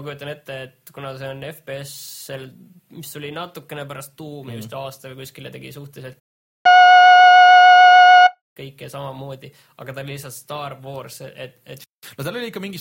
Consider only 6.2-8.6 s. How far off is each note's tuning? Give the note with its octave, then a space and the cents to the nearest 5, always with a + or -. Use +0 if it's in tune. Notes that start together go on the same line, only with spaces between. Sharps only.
F#5 -30